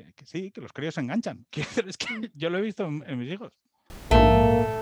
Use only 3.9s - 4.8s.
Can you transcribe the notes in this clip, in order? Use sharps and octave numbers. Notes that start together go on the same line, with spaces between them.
A#1 G#2 A3 A#3